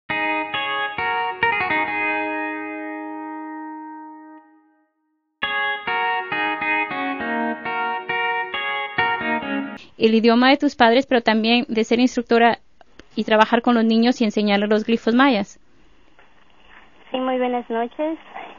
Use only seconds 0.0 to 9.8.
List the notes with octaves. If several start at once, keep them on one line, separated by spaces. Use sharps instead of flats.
D#4 G#4
G#4 C#5
F#4 A#4
A#4
G#4
F#4
D#4 G#4
D#4 G#4
G#4 C#5
F#4 A#4
D#4 G#4
D#4 G#4
C#4 F#4
A#3 D#4
F#4 A#4
F#4 A#4
G#4 C#5
F#4 A#4
A#3 D#4
G#3 C#4